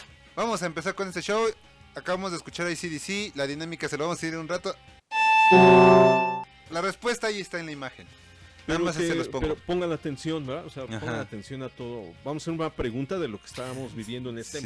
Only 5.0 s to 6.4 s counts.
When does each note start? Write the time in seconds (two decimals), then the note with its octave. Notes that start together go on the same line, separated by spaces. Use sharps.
5.13 A5
5.52 C3 F#3